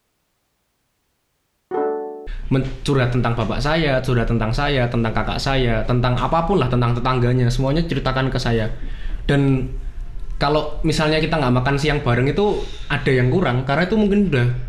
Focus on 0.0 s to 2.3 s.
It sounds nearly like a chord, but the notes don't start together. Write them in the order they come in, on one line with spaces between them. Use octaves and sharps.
F#4 A4 D4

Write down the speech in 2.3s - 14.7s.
mencurhat tentang bapak saya curhat tentang saya tentang kakak saya tentang apa pun lah tentang tetangganya semuanya ceritakan ke saya. Dan kalau misalnya kita nggak makan siang bareng itu ada yang kurang karena itu mungkin udah